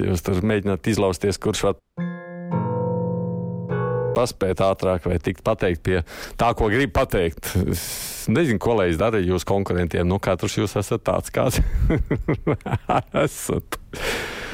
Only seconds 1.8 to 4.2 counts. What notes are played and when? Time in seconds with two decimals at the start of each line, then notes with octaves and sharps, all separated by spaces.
1.97 F3 G#6 A6 C7
2.51 G#2 B2 F3 A3 A#5
3.69 A#1 B2 G#4 A5 C#6 F#6